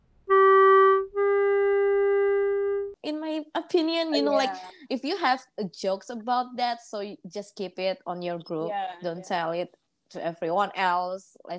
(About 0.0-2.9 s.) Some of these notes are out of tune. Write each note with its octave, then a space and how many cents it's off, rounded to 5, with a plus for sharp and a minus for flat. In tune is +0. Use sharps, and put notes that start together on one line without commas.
G4 -25
G4 +35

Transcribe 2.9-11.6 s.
in my opinion you know like if you have jokes about that so you just keep it on your group Yeah, don't yeah. tell it to everyone else